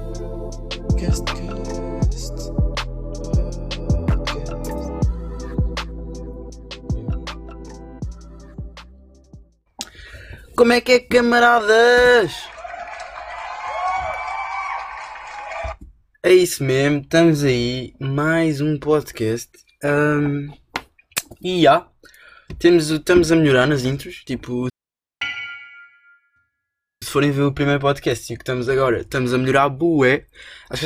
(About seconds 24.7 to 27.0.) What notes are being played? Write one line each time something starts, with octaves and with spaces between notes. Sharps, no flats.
F6 B6 C#7 D7 F7 F#7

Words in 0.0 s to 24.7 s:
Cast, cast. Como é que é, camaradas? É isso mesmo, estamos aí, mais um podcast. Ahm, e já, temos, estamos a melhorar nas intros. Tipo,